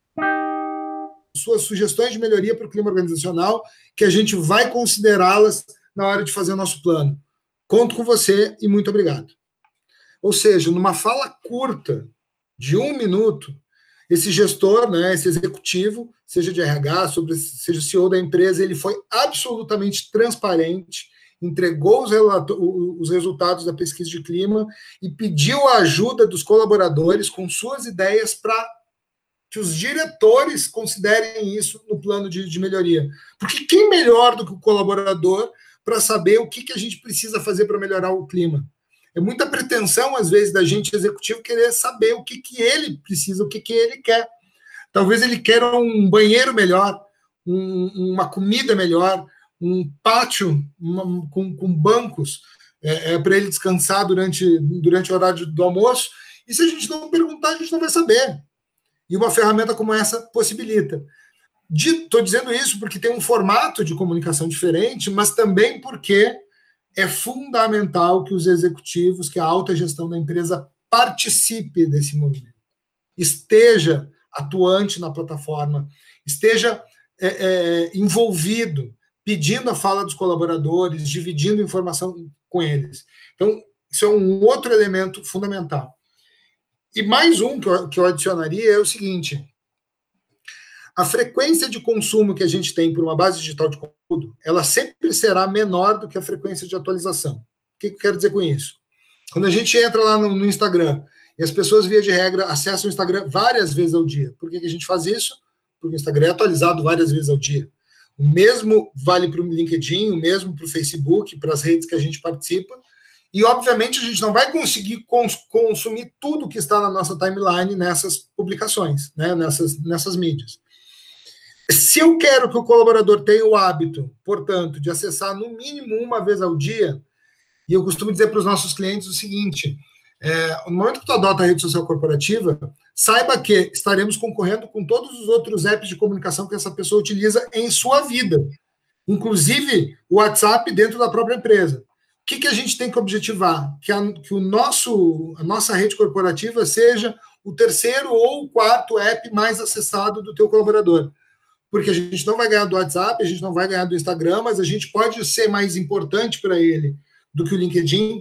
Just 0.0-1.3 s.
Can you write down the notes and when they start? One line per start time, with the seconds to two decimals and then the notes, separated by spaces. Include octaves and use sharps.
0.18 D#4 G4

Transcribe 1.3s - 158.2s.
suas sugestões de melhoria para o clima organizacional, que a gente vai considerá-las na hora de fazer o nosso plano. Conto com você e muito obrigado. Ou seja, numa fala curta de um minuto, esse gestor, né, esse executivo, seja de RH, sobre, seja CEO da empresa, ele foi absolutamente transparente, entregou os, os resultados da pesquisa de clima e pediu a ajuda dos colaboradores com suas ideias para que os diretores considerem isso no plano de, de, melhoria. Porque quem melhor do que o colaborador para saber o que, que a gente precisa fazer para melhorar o clima? É muita pretensão, às vezes, da gente executivo querer saber o que, que ele precisa, o que, que ele quer. Talvez ele queira um banheiro melhor, um, uma comida melhor, um pátio uma, com, com, bancos é, é, para ele descansar durante, durante o horário do almoço. E se a gente não perguntar, a gente não vai saber. E uma ferramenta como essa possibilita. Estou dizendo isso porque tem um formato de comunicação diferente, mas também porque é fundamental que os executivos, que a alta gestão da empresa participe desse movimento, esteja atuante na plataforma, esteja é, é, envolvido, pedindo a fala dos colaboradores, dividindo informação com eles. Então, isso é um outro elemento fundamental. E mais um que eu, que eu adicionaria é o seguinte: a frequência de consumo que a gente tem por uma base digital de conteúdo, ela sempre será menor do que a frequência de atualização. O que, eu quero dizer com isso? Quando a gente entra lá no, no, Instagram e as pessoas, via de regra, acessam o Instagram várias vezes ao dia. Por que, a gente faz isso? Porque o Instagram é atualizado várias vezes ao dia. O mesmo vale para o LinkedIn, o mesmo para o Facebook, para as redes que a gente participa. E, obviamente, a gente não vai conseguir cons consumir tudo que está na nossa timeline nessas publicações, né, nessas, nessas mídias. Se eu quero que o colaborador tenha o hábito, portanto, de acessar no mínimo uma vez ao dia, e eu costumo dizer para os nossos clientes o seguinte: é, no momento que tu adota a rede social corporativa, saiba que estaremos concorrendo com todos os outros apps de comunicação que essa pessoa utiliza em sua vida, inclusive o WhatsApp dentro da própria empresa. O que, que a gente tem que objetivar? Que, a, que o nosso, a nossa rede corporativa seja o terceiro ou o quarto app mais acessado do teu colaborador porque a gente não vai ganhar do WhatsApp, a gente não vai ganhar do Instagram, mas a gente pode ser mais importante para ele do que o LinkedIn,